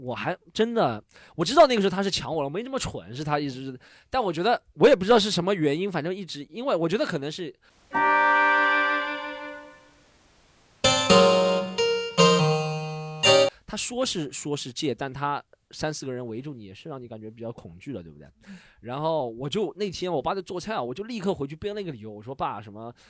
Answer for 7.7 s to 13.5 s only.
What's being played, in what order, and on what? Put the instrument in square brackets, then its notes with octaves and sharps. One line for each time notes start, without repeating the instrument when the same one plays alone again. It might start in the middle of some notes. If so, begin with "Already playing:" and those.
[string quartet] D4 C5 [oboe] G4 [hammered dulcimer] A#5 D6
[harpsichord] C4 D4 C5 D5 A5
F#3 G#3 D#4 F4 A#4
A#4
F3 D#4 A#4 C5
D#3
C#4 D#4 G4 D5 F5 A#5